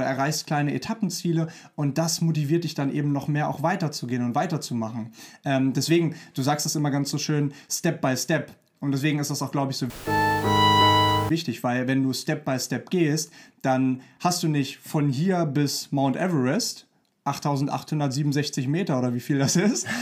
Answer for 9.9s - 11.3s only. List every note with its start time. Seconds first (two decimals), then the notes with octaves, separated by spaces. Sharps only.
10.07 G#2 D#3 G#3 D#4 A4 A5
10.44 G#2 D#3 G#3 D#4 A4 B5
10.80 G#2 D#3 G#3 D#4 A4